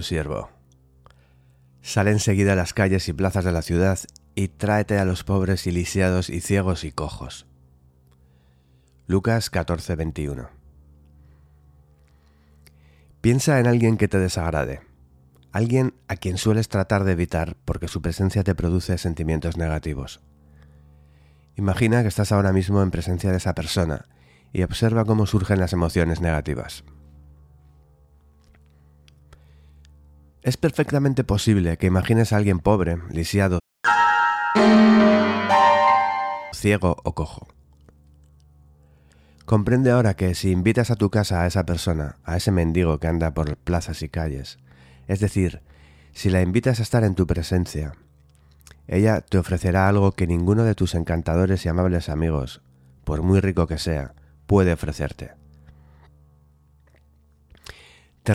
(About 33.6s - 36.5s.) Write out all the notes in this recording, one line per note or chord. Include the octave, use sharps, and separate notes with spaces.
G#5 A#5 E6 F6 G6 G#6
G#3 A3 F4 G4 D#5
G2
D5 G5 A5 A#5 C6
C7